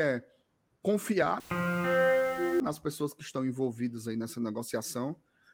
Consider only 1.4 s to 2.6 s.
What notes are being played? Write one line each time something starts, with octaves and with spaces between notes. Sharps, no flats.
F3
C4 C5
F4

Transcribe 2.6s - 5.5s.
nas pessoas que estão envolvidas aí nessa negociação.